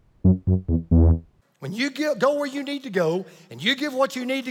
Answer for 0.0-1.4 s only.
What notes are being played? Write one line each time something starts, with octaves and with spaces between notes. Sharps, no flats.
F#2
F#2
E2
E2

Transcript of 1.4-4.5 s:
When you go where you need to go and you give what you need to